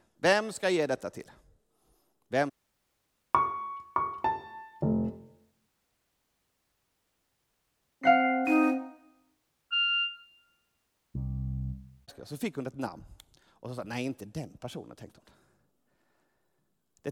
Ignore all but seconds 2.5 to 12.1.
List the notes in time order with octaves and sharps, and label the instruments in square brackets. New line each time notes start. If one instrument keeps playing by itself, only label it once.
[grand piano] C#6
C#6
A5
F1
[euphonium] C4 [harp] F5 F#5 C7
[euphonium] C4 [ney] D#4 [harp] D#7
[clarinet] F6
[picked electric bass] C2